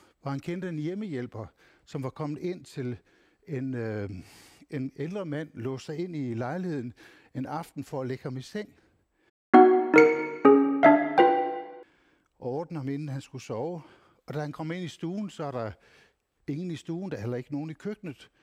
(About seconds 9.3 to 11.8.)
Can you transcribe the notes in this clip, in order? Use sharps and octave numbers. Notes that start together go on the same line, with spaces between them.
B3 D#4 F#4 F#5
D#4 A#4 C#7
C#4 G#4
D4 E5 F5
F4 B4 G5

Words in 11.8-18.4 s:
og ordne ham, inden han skulle sove. Og da han kom ind i stuen, så er der ingen i stuen, der er heller ikke nogen i køkkenet.